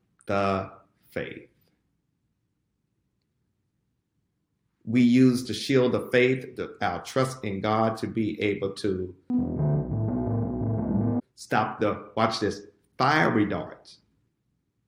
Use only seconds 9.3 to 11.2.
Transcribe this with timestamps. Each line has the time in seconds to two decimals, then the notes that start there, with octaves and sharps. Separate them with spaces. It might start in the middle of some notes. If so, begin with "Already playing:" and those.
Already playing: B3
9.38 E1
9.56 D2 D3
9.74 B1
9.91 A2
10.08 B1 B3
10.26 A2
10.42 B1
10.60 A2
10.77 B1 A3
10.88 G3
10.94 A2
11.01 B3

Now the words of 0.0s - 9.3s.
the faith. We use the shield of faith, the, our trust in God to be able to